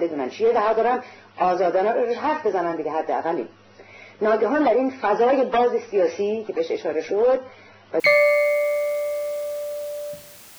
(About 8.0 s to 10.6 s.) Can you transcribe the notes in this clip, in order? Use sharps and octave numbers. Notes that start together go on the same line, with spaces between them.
D5 C7 C#7